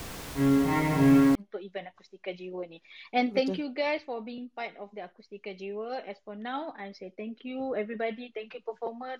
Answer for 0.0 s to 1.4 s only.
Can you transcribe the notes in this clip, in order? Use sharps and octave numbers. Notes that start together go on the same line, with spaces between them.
C#3
D#3
C#3